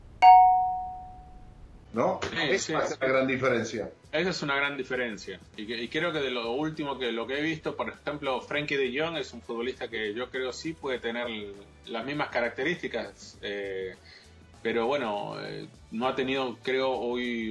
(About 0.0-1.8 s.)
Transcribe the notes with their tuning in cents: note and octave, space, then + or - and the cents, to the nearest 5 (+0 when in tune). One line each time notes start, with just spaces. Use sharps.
F#5 -5 A#5 +0